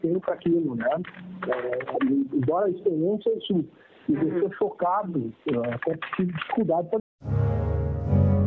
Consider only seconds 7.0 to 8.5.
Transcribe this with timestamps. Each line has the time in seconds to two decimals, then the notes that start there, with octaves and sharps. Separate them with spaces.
7.23 D#2 G#2 C#3 G#3 A#3
7.72 C#3
8.05 F#1 C#3 G3 B3